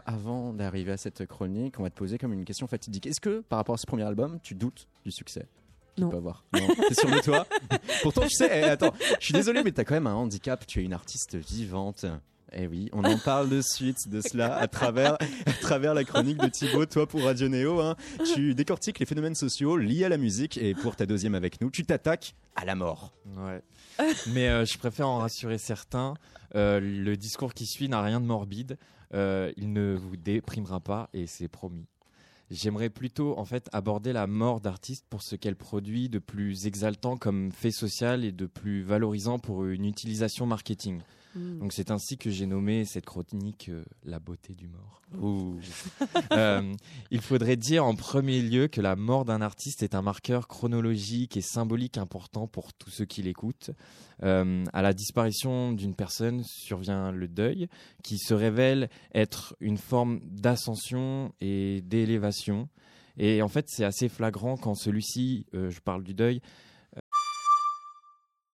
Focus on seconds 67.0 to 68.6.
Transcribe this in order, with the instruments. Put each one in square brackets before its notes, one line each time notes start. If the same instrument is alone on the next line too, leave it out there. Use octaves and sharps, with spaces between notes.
[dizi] D6